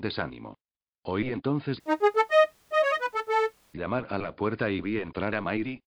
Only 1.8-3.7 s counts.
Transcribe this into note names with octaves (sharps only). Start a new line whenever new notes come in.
D#4
G#4
A4
D#5
D#5
C#5
D#5
B4
A4
A4